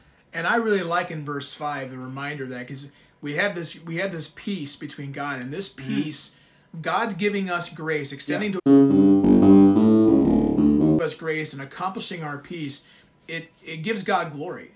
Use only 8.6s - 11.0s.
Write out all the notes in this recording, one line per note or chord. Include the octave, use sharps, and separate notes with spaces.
C#3
G2
G1
G2
A2
C#2
D1
D2
D#2